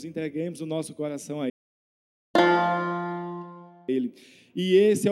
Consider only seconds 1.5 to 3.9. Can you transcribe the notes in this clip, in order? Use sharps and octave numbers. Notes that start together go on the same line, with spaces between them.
F3 F4